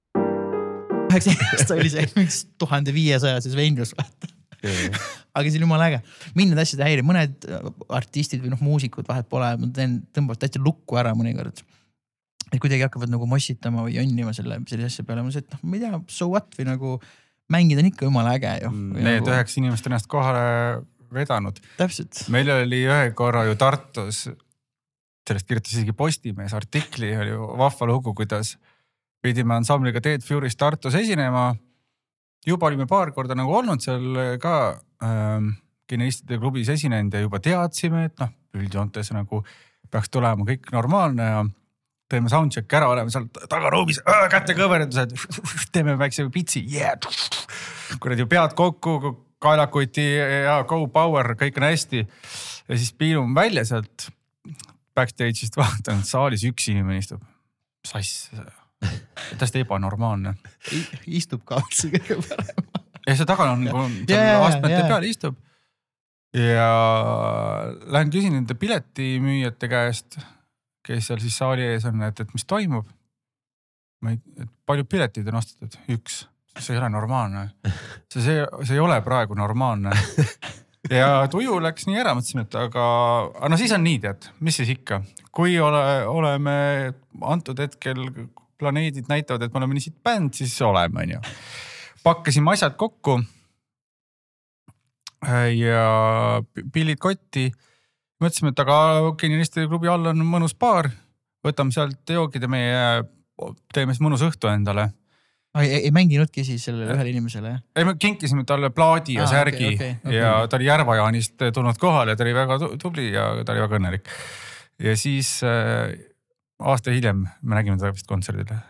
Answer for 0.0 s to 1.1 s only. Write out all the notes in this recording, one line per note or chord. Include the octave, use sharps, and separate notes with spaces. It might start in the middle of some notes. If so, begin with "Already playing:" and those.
G2 E3 G3 A#3 G4
G#4
E3 G3 A#3 G4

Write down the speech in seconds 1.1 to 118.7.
üheksa inimest oli see mingis tuhande viiesajases venue's vaata aga see on jumala äge, mind need asjad ei häiri, mõned äh, artistid või noh, muusikud vahet pole, ma teen, tõmbavad täitsa lukku ära mõnikord. et kuidagi hakkavad nagu mossitama või jonnima selle, sellise asja peale, ma mõtlesin, et noh, ma ei tea, so what või nagu. mängida on ikka jumala äge ju Mm, Need nagu, üheksa inimest ennast kohale vedanud. täpselt, meil oli ühe korra ju Tartus, sellest kirjutas isegi Postimees artikli, oli ju vahva lugu, kuidas pidime ansambliga Dead Fury's Tartus esinema. Juba olime paar korda nagu olnud seal ka ähm, genialistide klubis esinenud ja juba teadsime, et noh, üldjoontes nagu peaks tulema kõik normaalne ja teeme soundcheck'i ära, oleme seal tagaruumis, kätekõverdused, teeme väikse pitsi yeah., kuradi pead kokku, kaelakuti ja go power, kõik on hästi. ja siis piilume välja sealt backstage'ist vaatan, saalis üks inimene istub, sass, täiesti ebanormaalne. istub ka otse kõige parem. ja see taga on seal jaa, astmete jaa. peal istub. ja lähen küsin nende piletimüüjate käest, kes seal siis saali ees on, et, et mis toimub. ma ei, et palju piletid on ostetud, üks, see ei ole normaalne. see, see, see ei ole praegu normaalne. ja tuju läks nii ära, mõtlesime, et aga, aga no siis on nii, tead, mis siis ikka, kui ole, oleme antud hetkel planeedid näitavad, et me oleme nii siit bänd, siis oleme, on ju. pakkasime asjad kokku. ja pillid kotti. mõtlesime, et aga genialistide klubi all on mõnus baar, võtame sealt joogid ja meie teeme siis mõnus õhtu endale ei, ei, mänginudki siis sellele ühele inimesele ei, me kinkisime talle plaadi ja Aa, särgi okei, okei, okei. ja ta oli Järva-Jaanist tulnud kohale ja ta oli väga tu- tubli ja ta oli väga õnnelik. ja siis äh, aasta hiljem me nägime teda vist kontserdil